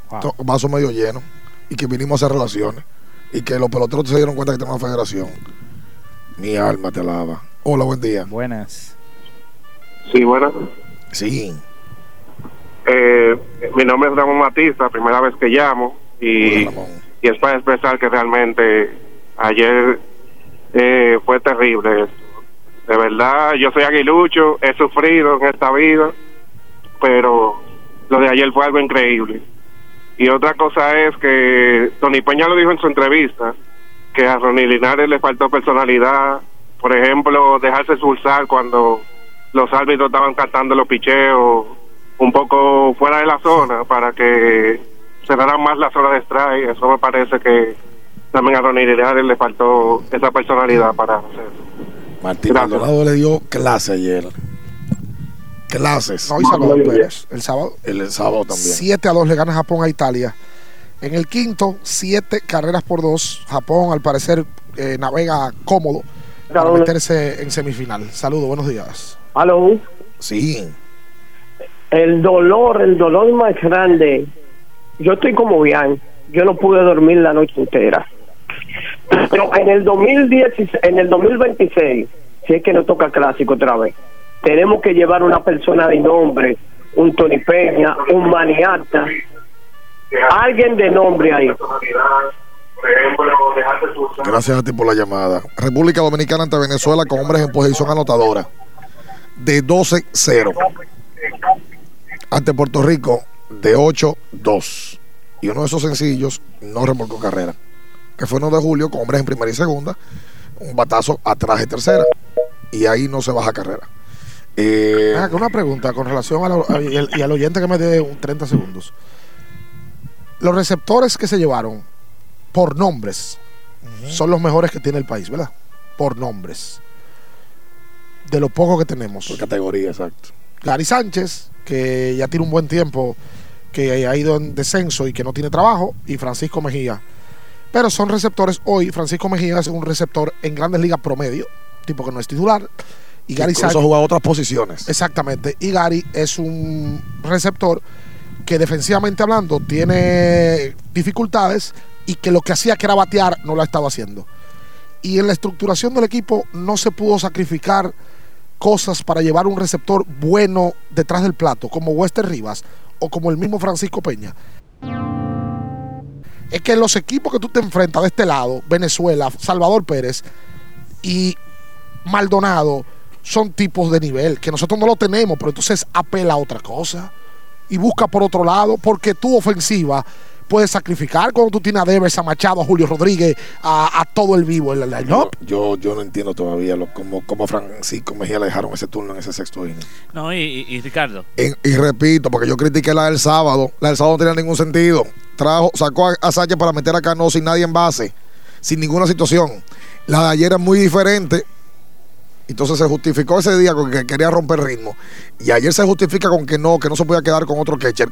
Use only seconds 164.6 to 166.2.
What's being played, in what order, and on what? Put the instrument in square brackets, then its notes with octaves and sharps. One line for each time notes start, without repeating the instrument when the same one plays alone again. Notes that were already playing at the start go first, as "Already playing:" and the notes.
[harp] G1 C#3 D4 [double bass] F2 A2 [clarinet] A#3 [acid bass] C4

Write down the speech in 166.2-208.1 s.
Es que los equipos que tú te enfrentas de este lado, Venezuela, Salvador Pérez y Maldonado, son tipos de nivel que nosotros no lo tenemos, pero entonces apela a otra cosa y busca por otro lado, porque tu ofensiva puedes sacrificar cuando tú tienes a Devers, a Machado, a Julio Rodríguez, a, a todo el vivo en la line Yo, yo no entiendo todavía lo, cómo, cómo Francisco Mejía le dejaron ese turno en ese sexto inning. No, y, y- y Ricardo, Y, y repito, porque yo critiqué la del sábado. La del sábado no tenía ningún sentido. Trajo, sacó a, a Sánchez para meter a Cano sin nadie en base, sin ninguna situación. La de ayer es muy diferente. Entonces se justificó ese día con que quería romper ritmo. Y ayer se justifica con que no, que no se podía quedar con otro catcher,